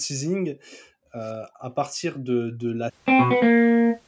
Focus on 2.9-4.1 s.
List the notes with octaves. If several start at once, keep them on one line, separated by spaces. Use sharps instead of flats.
C4
B2
B3
A#3